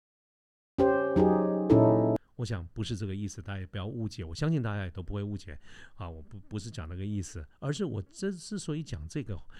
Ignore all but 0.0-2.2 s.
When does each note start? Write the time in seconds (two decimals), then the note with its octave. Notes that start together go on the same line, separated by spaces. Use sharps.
0.79 C#4 G4 C5
1.16 F#3 D#4 G4 G#4
1.70 A#2 C#4 D#4 E4 A4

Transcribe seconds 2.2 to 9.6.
我想不是这个意思，大家也不要误解。我相信大家也都不会误解啊！我不不是讲那个意思，而是我这之所以讲这个